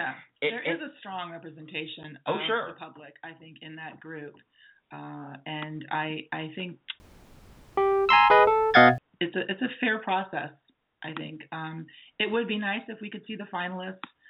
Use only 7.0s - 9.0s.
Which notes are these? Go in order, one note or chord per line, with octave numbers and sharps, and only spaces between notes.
G4
G#5 A#5 C6 E6
G#4 B4 D#5
A4
B2 D#5 F5 F#5 G#6 A6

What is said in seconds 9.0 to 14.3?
it's a it's a fair process. I think um, it would be nice if we could see the finalists,